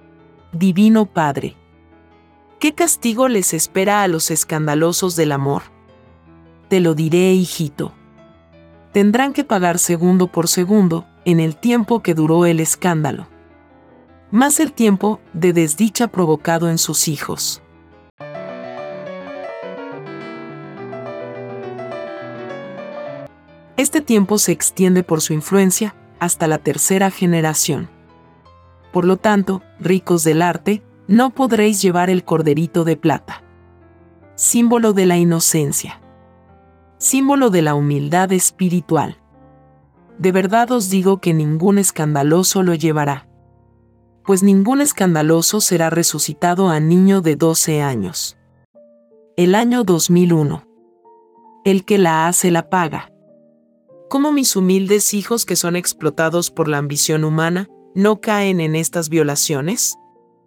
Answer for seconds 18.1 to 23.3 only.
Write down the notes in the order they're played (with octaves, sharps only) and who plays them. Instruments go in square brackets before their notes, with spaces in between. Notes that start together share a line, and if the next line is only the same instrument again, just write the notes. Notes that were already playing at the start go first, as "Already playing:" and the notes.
[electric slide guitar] D3 [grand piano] D5
[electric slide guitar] F#3 [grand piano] E5
[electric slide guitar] B3 [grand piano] D5
[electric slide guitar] F#4 [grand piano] E5
[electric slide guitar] D3 [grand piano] D5
[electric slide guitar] F#3
[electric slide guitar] F#3 [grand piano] C#5
[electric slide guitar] C#4
[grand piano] D5
[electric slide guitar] F#4
[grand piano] E5
[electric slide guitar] A#4 [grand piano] D5
[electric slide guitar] F#3 [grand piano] B4
[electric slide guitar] C#4 [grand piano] A#4
[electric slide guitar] D3 [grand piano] G4
[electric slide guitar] G3 [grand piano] E4
[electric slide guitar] A#3 [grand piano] E4
[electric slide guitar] D3
D3
G3
[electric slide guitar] B2 [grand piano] G4
[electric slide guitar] A#3 [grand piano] E5
[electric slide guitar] E4 [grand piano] D5
[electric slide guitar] B2 [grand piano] B4
[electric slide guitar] B2 [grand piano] G4
[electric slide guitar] A#3 [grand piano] G4
[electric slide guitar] B2 [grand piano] F#4
[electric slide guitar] A#3 [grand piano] E5
[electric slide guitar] E4 [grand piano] D5
[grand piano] E4 [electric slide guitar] G4
[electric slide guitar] B2 [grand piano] E4
[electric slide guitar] A#3 [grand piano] F#4
[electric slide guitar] C#3 [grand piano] C#5
[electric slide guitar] G3
[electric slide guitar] A#3 [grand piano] D5
[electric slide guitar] D4 [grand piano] D5
[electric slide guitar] C#3 [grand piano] E5